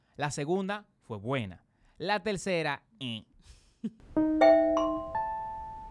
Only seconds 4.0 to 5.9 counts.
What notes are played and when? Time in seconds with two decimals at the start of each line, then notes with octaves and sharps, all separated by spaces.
4.17 D#4
4.41 C5 E5 G5
4.77 C6
5.15 A5